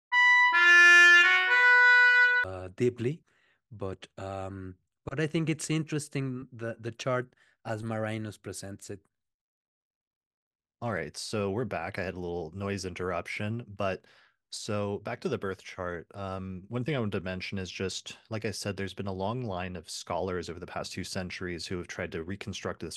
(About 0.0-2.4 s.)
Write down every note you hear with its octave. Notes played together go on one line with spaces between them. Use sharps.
B5
F4
F#4
B4